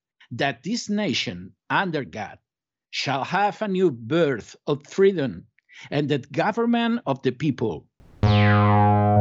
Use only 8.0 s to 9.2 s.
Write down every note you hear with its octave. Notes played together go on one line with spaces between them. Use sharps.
G#2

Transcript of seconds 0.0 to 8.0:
that this nation, under God, shall have a new birth of freedom and that government of the people,